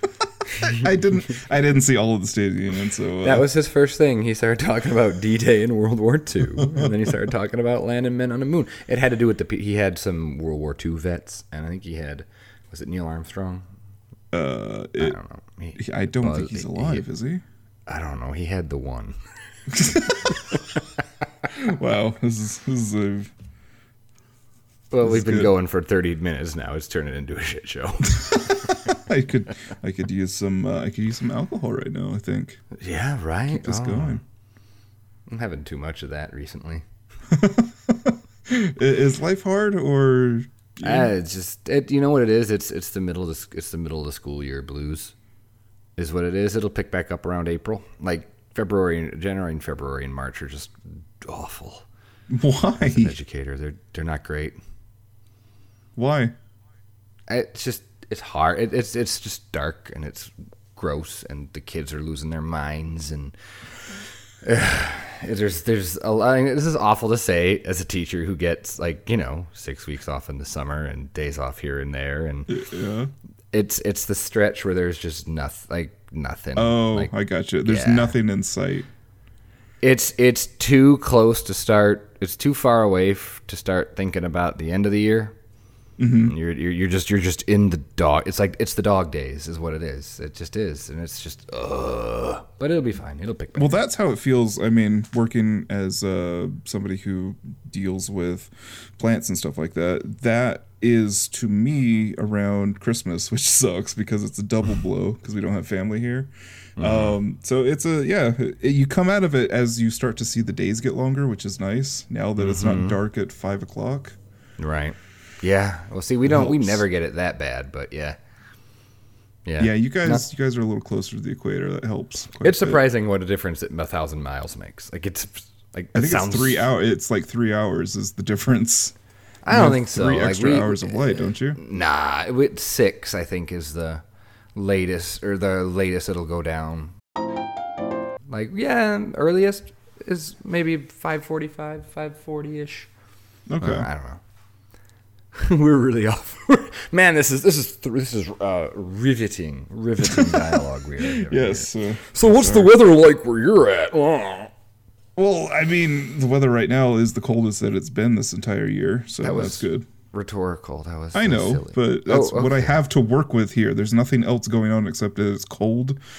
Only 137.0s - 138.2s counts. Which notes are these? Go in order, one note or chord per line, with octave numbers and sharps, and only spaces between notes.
A2 F3 C4 E4 A#5
G5
F5
A2 F3 C4 E4 D5
C5